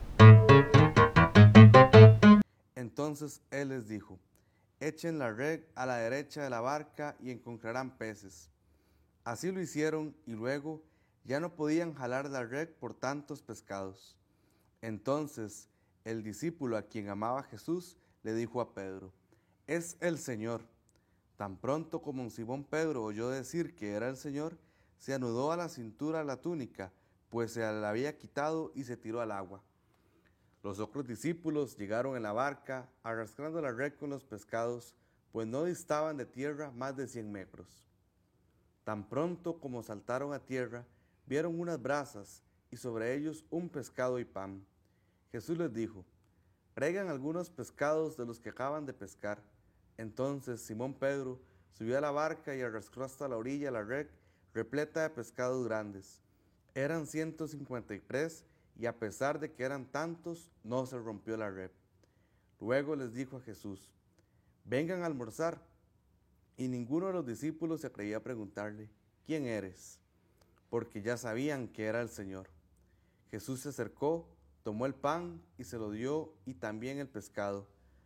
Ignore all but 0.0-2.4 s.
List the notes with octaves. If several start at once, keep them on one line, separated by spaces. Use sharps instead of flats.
A2
C#3
C#3
D#2 D#3
D#2 D#3
E2 E3
G#2 G#3
A2 A3
C3 C4
A2 A3
G#3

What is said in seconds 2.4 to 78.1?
Entonces él les dijo, echen la red a la derecha de la barca y encontrarán peces. Así lo hicieron y luego ya no podían jalar la red por tantos pescados. Entonces el discípulo a quien amaba Jesús le dijo a Pedro, es el Señor. Tan pronto como Simón Pedro oyó decir que era el Señor, se anudó a la cintura la túnica, pues se la había quitado y se tiró al agua. Los otros discípulos llegaron en la barca, arrastrando la red con los pescados, pues no distaban de tierra más de cien metros. Tan pronto como saltaron a tierra, vieron unas brasas y sobre ellos un pescado y pan. Jesús les dijo, traigan algunos pescados de los que acaban de pescar. Entonces Simón Pedro subió a la barca y arrastró hasta la orilla la red repleta de pescados grandes. Eran ciento cincuenta y tres y a pesar de que eran tantos, no se rompió la red. Luego les dijo a Jesús, vengan a almorzar. Y ninguno de los discípulos se atrevía a preguntarle, ¿quién eres? Porque ya sabían que era el Señor. Jesús se acercó, tomó el pan y se lo dio y también el pescado.